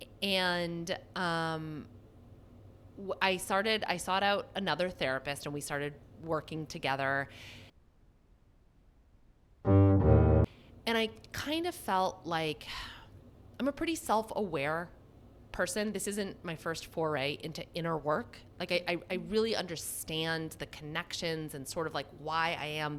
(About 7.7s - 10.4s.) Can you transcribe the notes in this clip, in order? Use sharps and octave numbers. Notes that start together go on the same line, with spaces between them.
G2
D#2 A2